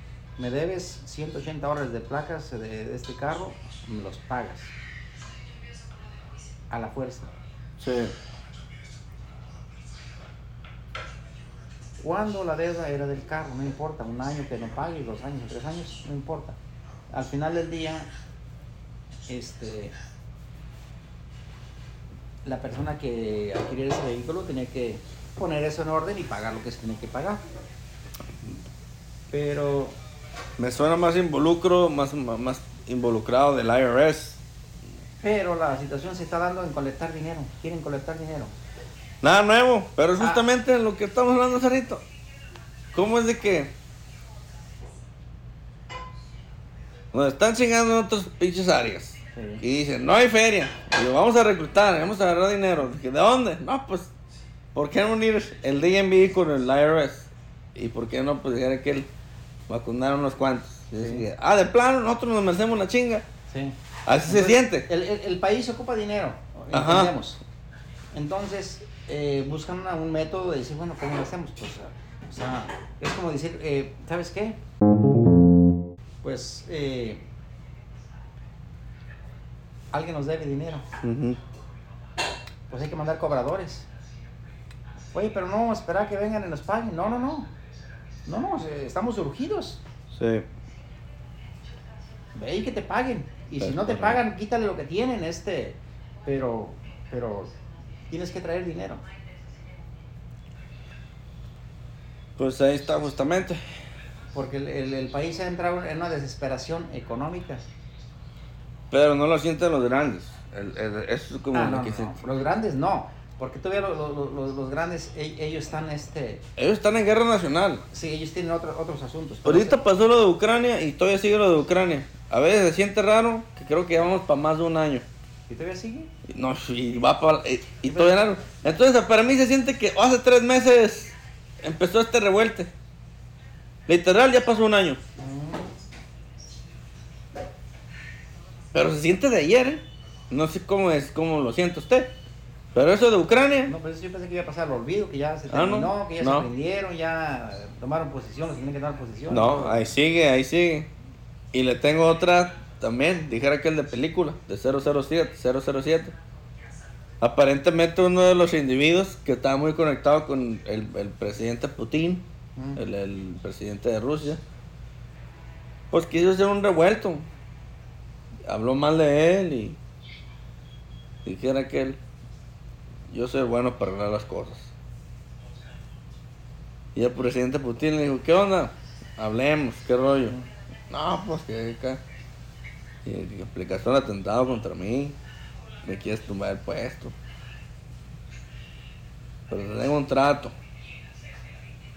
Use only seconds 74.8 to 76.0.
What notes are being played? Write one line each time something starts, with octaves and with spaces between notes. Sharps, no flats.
G#2
A2
C#3
A#2
F2